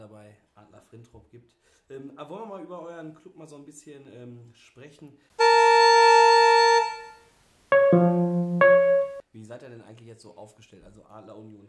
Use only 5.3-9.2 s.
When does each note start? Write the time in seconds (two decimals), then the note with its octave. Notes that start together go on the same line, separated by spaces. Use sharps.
5.40 A#4 A5
7.72 C#5
7.93 F3
8.61 C#5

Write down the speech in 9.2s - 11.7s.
Wie seid ihr denn eigentlich jetzt so aufgestellt? Also Adler Union